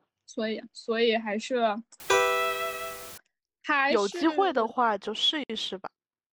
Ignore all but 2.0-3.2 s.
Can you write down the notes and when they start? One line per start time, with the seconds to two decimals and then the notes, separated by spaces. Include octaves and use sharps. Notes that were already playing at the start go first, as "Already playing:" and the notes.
2.10 G4 B4 E5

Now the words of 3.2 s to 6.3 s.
还有机会的话就试一试吧。